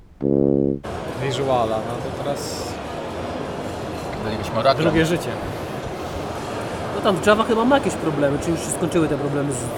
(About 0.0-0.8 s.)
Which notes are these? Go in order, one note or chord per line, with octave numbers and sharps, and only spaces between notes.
C#2